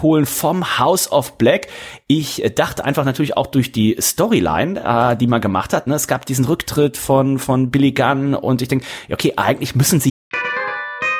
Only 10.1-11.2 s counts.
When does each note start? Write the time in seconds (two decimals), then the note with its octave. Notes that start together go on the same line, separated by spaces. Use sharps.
10.33 B4 D5
10.45 B4 D5
10.56 G#4 C5
10.67 B4 D5
11.02 C5 D#5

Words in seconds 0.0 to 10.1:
holen vom House of Black. Ich äh, dachte einfach natürlich auch durch die Storyline, äh, die man gemacht hat. Ne? Es gab diesen Rücktritt von, von Billy Gunn und ich denke, okay, eigentlich müssen sie